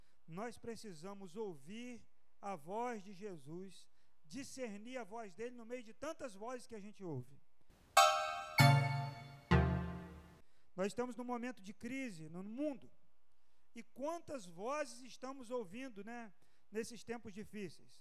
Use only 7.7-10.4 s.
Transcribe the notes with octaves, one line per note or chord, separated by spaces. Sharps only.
D#5 F5 G5 C#6 D#6 E6
A#2 C#3 F5 A5 C#7
D#2 C3 F3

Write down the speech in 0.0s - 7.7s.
nós precisamos ouvir a voz de Jesus, discernir a voz dele no meio de tantas vozes que a gente ouve.